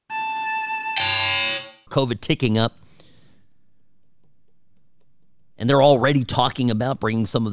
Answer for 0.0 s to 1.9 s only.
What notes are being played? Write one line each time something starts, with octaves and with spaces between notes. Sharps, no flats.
A5
C#5 G5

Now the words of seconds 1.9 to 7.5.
COVID ticking up and they're already talking about bringing some of